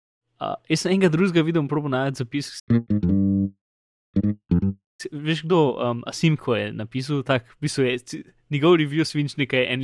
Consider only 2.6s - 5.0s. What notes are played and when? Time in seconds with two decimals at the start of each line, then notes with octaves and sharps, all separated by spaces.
2.70 A#2
2.90 G#2
3.03 F2
3.09 G2
4.16 G2
4.23 G#2
4.51 F2
4.62 G2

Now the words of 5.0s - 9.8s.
Veš kdo, um, Asimko je napisal, tak, v bistvu je, njegov review svinčnika je en